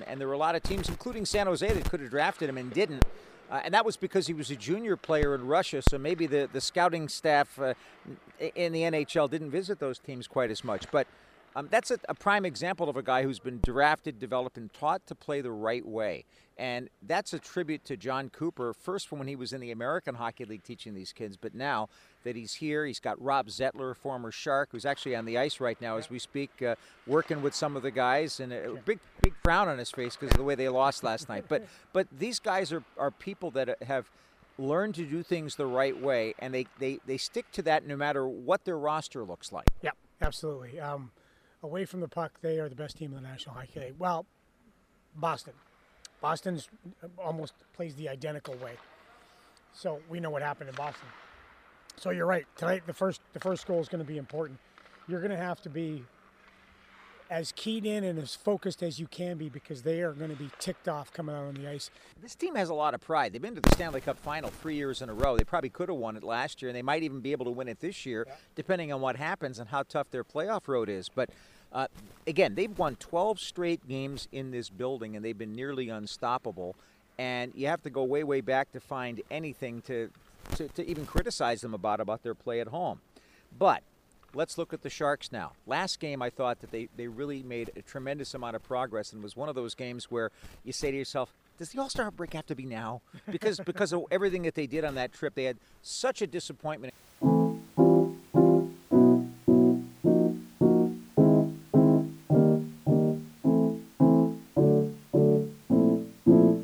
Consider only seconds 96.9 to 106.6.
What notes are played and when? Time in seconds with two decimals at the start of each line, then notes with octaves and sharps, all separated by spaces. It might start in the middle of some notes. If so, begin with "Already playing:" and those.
97.21 E3 A3 C4 E4
97.77 E3 G3 C4 F4
98.34 E3 G3 C4 F4
98.91 B2 F#3 B3 E4
99.48 B2 F#3 B3 E4
100.04 F3 A#3 D#4 F#4
100.61 F3 A#3 D#4 F#4
101.17 D#3 G#3 C4 E4
101.73 D#3 G#3 C4 E4
102.30 D#3 G3 A#3
102.86 D#3 G3 A#3
103.44 E3 A3 C4 E4
104.00 E3 A3 C4 E4
104.56 D3 F#3 A3
105.13 D3 F#3 A3
105.70 A#2 F3 A3 C4 E4
106.26 A#2 F3 A3 C4 E4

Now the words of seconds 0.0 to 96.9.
And there were a lot of teams, including San Jose, that could have drafted him and didn't. Uh, and that was because he was a junior player in Russia, so maybe the, the scouting staff uh, in the NHL didn't visit those teams quite as much. But Um, that's a, a, prime example of a guy who's been drafted, developed, and taught to play the right way. And that's a tribute to Jon Cooper, first from when he was in the American Hockey League teaching these kids, but now that he's here, he's got Rob Zettler, former Shark, who's actually on the ice right now as we speak, uh, working with some of the guys, and a big, big frown on his face because of the way they lost last night. But, but these guys are, are people that have learned to do things the right way, and they, they, they stick to that no matter what their roster looks like. Yeah, absolutely. Um, away from the puck, they are the best team in the National Hockey League. Well, Boston. Boston's almost plays the identical way. So we know what happened in Boston. So you're right. Tonight, the first the first goal is going to be important. You're going to have to be as keyed in and as focused as you can be because they are going to be ticked off coming out on the ice. This team has a lot of pride. They've been to the Stanley Cup final three years in a row. They probably could have won it last year, and they might even be able to win it this year, yeah. depending on what happens and how tough their playoff road is. But uh, again, they've won 12 straight games in this building, and they've been nearly unstoppable. And you have to go way, way back to find anything to, to, to even criticize them about about their play at home. But Let's look at the Sharks now. Last game, I thought that they, they really made a tremendous amount of progress and was one of those games where you say to yourself, does the All Star break have to be now? Because because of everything that they did on that trip, they had such a disappointment